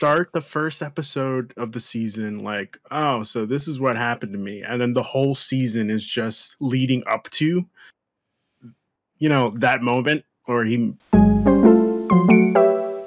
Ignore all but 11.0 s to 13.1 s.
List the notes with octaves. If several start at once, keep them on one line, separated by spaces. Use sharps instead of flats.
G1 F#3 G#3 G#5
G3 C#4 C5
A3 E4 F4 A4
F3 F#3 C6
F#3 A3 F#4 C#7 D7
G4 B4 C#5 E5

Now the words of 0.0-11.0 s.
start the first episode of the season like oh so this is what happened to me and then the whole season is just leading up to you know that moment where he